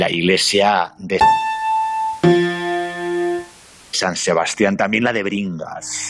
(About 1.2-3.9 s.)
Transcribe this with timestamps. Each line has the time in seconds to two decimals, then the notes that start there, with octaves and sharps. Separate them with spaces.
1.21 A5
2.23 F3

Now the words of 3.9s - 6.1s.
San Sebastián, también la de Bringas,